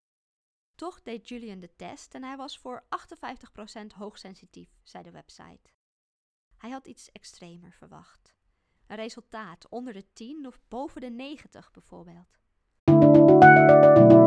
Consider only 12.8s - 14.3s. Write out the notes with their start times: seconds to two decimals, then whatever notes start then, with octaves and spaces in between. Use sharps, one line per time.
12.88 D3 A3 E4
13.02 D4
13.14 E4
13.28 F#4
13.42 D3 A3 F#5
13.56 E5
13.69 D5
13.83 D5
13.96 B2 F#3 A3 E4
14.10 E4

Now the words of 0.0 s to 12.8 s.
Toch deed Julian de test en hij was voor 58% hoogsensitief, zei de website. Hij had iets extremer verwacht. Een resultaat onder de 10 of boven de 90 bijvoorbeeld.